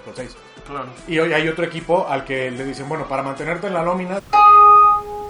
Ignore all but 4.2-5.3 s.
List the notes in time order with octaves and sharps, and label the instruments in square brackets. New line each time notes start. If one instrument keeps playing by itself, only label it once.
[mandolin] G#4 [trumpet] D#6